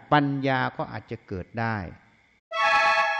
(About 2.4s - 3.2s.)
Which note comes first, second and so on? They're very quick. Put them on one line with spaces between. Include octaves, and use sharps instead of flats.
E5 C#6 A5 G#5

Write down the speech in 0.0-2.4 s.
ปัญญาก็อาจจะเกิดได้